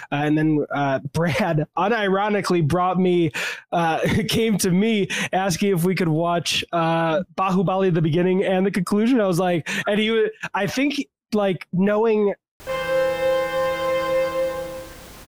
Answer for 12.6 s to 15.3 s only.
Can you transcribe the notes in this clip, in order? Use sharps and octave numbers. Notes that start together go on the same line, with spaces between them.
E3 C5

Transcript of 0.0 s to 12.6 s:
Uh, and then uh, Brad unironically brought me, uh, came to me asking if we could watch uh, Bahubali the beginning and the conclusion. I was like, and he, was, I think, like knowing